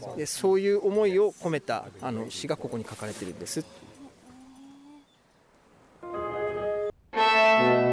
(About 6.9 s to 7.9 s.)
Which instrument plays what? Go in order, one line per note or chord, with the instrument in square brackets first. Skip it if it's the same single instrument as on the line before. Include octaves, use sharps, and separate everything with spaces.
[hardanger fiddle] A3 E5
[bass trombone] B2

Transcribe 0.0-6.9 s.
でそういう思いを込めたあの詩がここに書かれてるんです。